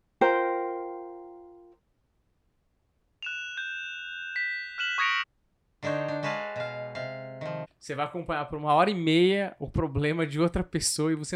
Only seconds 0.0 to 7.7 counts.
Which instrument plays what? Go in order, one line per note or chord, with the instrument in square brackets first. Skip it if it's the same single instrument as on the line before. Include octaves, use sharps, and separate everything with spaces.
[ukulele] F4 A#4 C5 G5
[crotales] F#6 E7 F7
G6
B6
F6 F#6 E7 F#7
C#6 D#6 G#6 A#6 C#7 D7
[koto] D3 D4 D#4 C5 C#5
D4
G#3 F#4 B4 C#5 F5 A5
B2 F5
C3 F5
D#3 F3